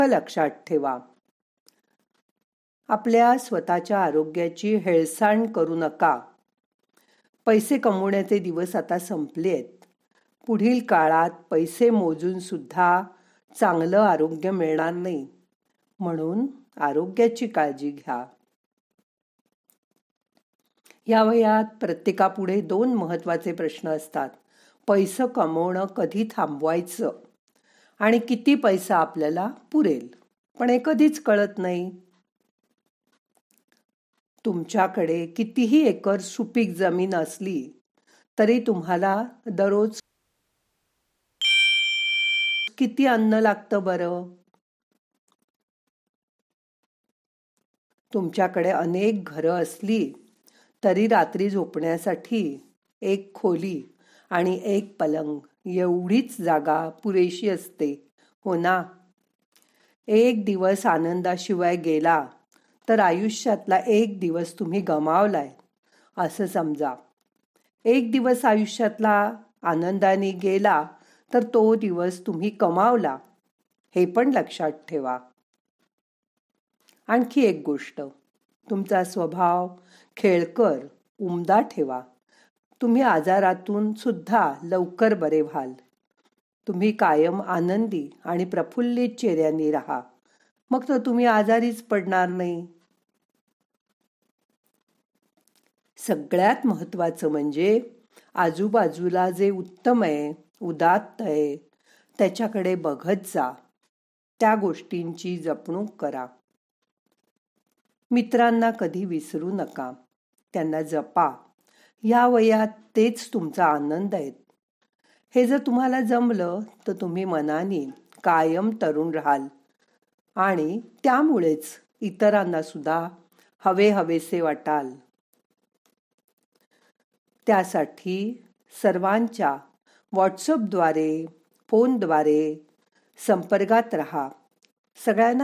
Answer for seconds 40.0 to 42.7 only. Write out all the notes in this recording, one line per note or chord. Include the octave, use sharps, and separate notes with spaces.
D7 G7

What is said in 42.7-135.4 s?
किती अन्न लागतं बरं? तुमच्याकडे अनेक घरं असली तरी रात्री झोपण्यासाठी एक खोली आणि एक पलंग एवढीच जागा पुरेशी असते. हो ना? एक दिवस आनंदाशिवाय गेला तर आयुष्यातला एक दिवस तुम्ही गमावलाय असं समजा. एक दिवस आयुष्यातला आनंदाने गेला तर तो दिवस तुम्ही कमावला हे पण लक्षात ठेवा. आणखी एक गोष्ट तुमचा स्वभाव खेळकर उमदा ठेवा. तुम्ही आजारातून सुद्धा लवकर बरे व्हाल. तुम्ही कायम आनंदी आणि प्रफुल्लित चेहऱ्यांनी राहा. मग तर तुम्ही आजारीच पडणार नाही. सगळ्यात महत्वाचं म्हणजे आजूबाजूला जे उत्तम आहे उदात्त आहे त्याच्याकडे बघत जा. त्या गोष्टींची जपणूक करा. मित्रांना कधी विसरू नका. त्यांना जपा. या वयात तेच तुमचा आनंद आहेत हे जर तुम्हाला जमलं तर तुम्ही मनाने कायम तरुण राहाल. आणि त्यामुळेच इतरांना सुद्धा हवे हवेसे वाटाल. त्यासाठी सर्वांच्या व्हॉट्सअपद्वारे फोनद्वारे संपर्कात राहा. सगळ्यांना